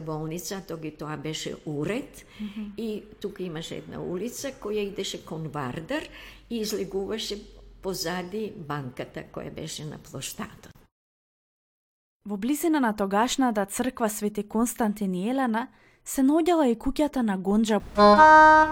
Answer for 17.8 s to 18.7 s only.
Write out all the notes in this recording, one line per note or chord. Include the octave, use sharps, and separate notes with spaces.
G#3
D#4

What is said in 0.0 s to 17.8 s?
болница, тоги тоа беше уред mm -hmm. и тука имаше една улица која идеше кон Вардар и излегуваше позади банката која беше на плоштадот. Во близина на тогашната црква Свети Константин и Елена се наоѓала и куќата на Гонджа